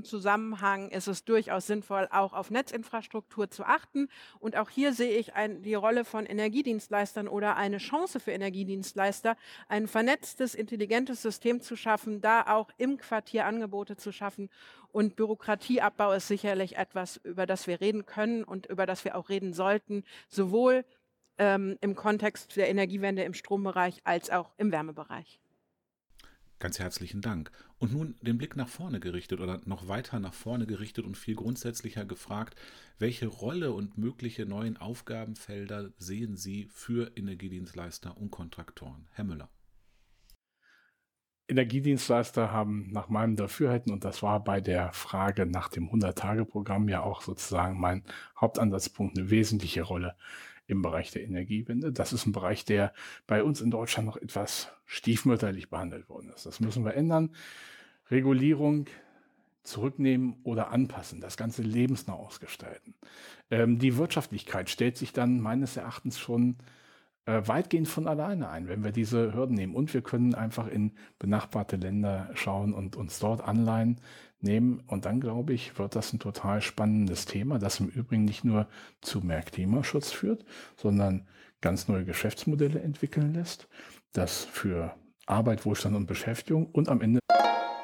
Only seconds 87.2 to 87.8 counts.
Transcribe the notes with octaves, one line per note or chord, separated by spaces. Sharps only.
A#4 C#5 F5 G#5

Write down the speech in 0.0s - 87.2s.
Zusammenhang ist es durchaus sinnvoll, auch auf Netzinfrastruktur zu achten. Und auch hier sehe ich ein, die Rolle von Energiedienstleistern oder eine Chance für Energiedienstleister, ein vernetztes, intelligentes System zu schaffen, da auch im Quartier Angebote zu schaffen und Bürokratieabbau ist sicherlich etwas, über das wir reden können und über das wir auch reden sollten, sowohl ähm, im Kontext der Energiewende im Strombereich als auch im Wärmebereich. Ganz herzlichen Dank. Und nun den Blick nach vorne gerichtet oder noch weiter nach vorne gerichtet und viel grundsätzlicher gefragt, welche Rolle und mögliche neuen Aufgabenfelder sehen Sie für Energiedienstleister und Kontraktoren? Herr Müller. Energiedienstleister haben nach meinem Dafürhalten, und das war bei der Frage nach dem 100-Tage-Programm ja auch sozusagen mein Hauptansatzpunkt, eine wesentliche Rolle im Bereich der Energiewende. Das ist ein Bereich, der bei uns in Deutschland noch etwas stiefmütterlich behandelt worden ist. Das müssen wir ändern. Regulierung zurücknehmen oder anpassen, das Ganze lebensnah ausgestalten. Ähm, die Wirtschaftlichkeit stellt sich dann meines Erachtens schon äh, weitgehend von alleine ein, wenn wir diese Hürden nehmen. Und wir können einfach in benachbarte Länder schauen und uns dort Anleihen nehmen. Und dann, glaube ich, wird das ein total spannendes Thema, das im Übrigen nicht nur zu mehr Klimaschutz führt, sondern ganz neue Geschäftsmodelle entwickeln lässt, das für Arbeit, Wohlstand und Beschäftigung und am Ende